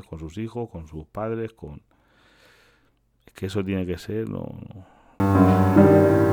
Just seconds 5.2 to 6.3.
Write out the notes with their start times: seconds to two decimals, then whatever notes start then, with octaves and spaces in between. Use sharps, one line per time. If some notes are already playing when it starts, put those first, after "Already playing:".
Already playing: G2
5.35 F#2
5.76 D#3 G3
6.07 A2